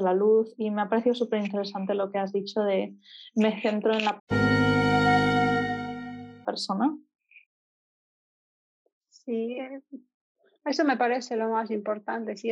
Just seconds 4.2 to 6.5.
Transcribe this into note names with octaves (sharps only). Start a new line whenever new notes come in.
G#1 G#2 B3 A#4 F#5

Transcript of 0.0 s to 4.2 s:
la luz y me ha parecido súper interesante lo que has dicho de me centro en la